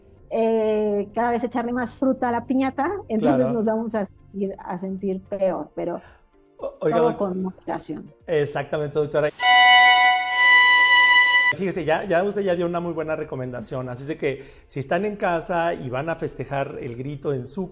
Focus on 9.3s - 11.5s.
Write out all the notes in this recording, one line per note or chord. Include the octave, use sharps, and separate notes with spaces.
F#5 B5
B5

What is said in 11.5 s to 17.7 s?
Y fíjese, ya, ya usted ya dio una muy buena recomendación. Así de que si están en casa y van a festejar el grito en su